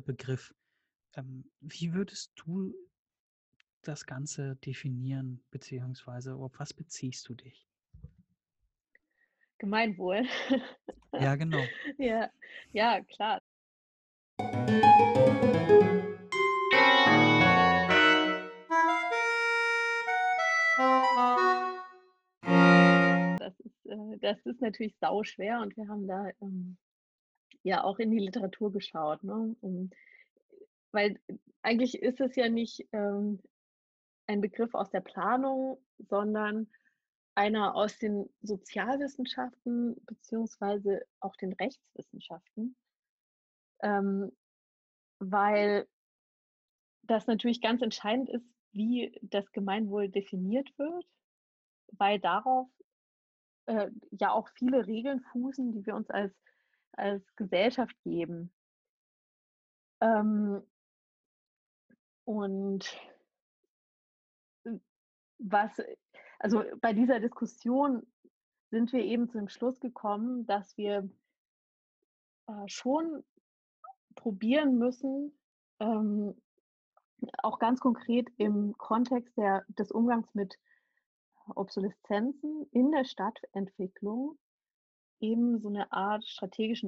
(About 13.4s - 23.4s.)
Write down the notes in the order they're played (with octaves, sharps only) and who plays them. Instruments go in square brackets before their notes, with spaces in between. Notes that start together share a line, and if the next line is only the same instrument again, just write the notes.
[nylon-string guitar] F#5
B2
A3
G#5
A#4
C3
C#4
B3
E3
G#4
F#3
[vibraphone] F#4 G4 [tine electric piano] C6
[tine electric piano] C4 C#4 [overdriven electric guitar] F#4 [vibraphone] A#4 A5 B5
[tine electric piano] A#2 D#3 G#3
[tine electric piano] F2 F#5 [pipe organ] C#5
[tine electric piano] F#3 D#4 [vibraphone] A#4 [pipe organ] E5 F#5
[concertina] E4
F5
A#4
F#5
E5
C4
B5
B3
F#4
[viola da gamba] F3 C#4 A#4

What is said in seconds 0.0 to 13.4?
Begriff. Ähm, wie würdest du das Ganze definieren, beziehungsweise auf was beziehst du dich? Gemeinwohl. Ja, genau. ja, ja, klar,